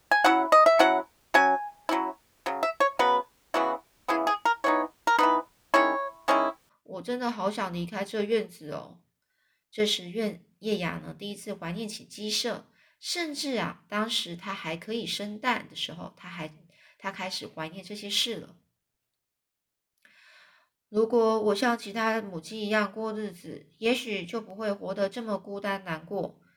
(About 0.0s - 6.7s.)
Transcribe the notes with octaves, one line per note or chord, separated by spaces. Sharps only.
G#5
F#3 C#4 E4 F#5
D#5
E5
F#3 C#4 E4 F#5
F#3 C#4 G#5
F#3 C#4 E4
C#3 F#3
E5
C#5
C#3 F#3 B3 B4
C#3 E3 B3 E4 F#4
C#3 E3 B3 E4 G#4
G#4
A#4
E3 B3 D#4 C#5
A#4
E3 B3 D#4 B4
D#3 G#3 C#4 E4 C#5
D#3 G#3 C#4 E4